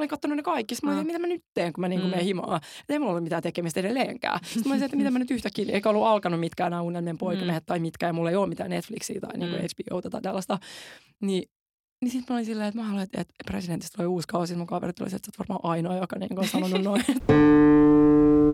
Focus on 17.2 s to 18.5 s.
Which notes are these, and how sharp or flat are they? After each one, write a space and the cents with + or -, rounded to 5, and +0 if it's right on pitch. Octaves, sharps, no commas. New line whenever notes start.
D3 +25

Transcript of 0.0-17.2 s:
olin katsonut ne kaikki, mä olin, Mm. mitä mä nyt teen, kun mä niin kuin Mm. menen himaan. Että ei mulla ollut mitään tekemistä edelleenkään. Sitten mä olin, että mitä mä nyt yhtäkkiä, eikä ollut alkanut mitkään nämä unelmien poikamiehet tai mitkään, ja mulla ei ole mitään Netflixiä tai niin kuin Mm. HBOta tai tällaista. Niin niin sitten mä olin silleen, että mä haluan, että, presidentistä tulee uusi kausi. Mun kaverit oli, että sä oot varmaan ainoa, joka niin on sanonut noin.